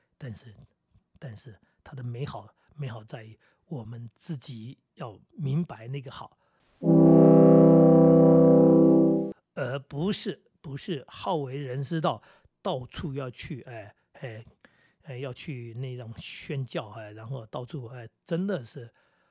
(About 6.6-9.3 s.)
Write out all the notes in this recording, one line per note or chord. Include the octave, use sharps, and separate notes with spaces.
E3 G3 C4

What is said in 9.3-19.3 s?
而不是不是好为人师道。到处要去，哎哎哎，要去那种宣教，哎，然后到处，哎，真的是